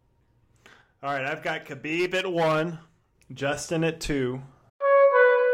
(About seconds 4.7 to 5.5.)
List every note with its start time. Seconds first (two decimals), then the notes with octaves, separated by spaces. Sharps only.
4.82 C#5
5.13 B4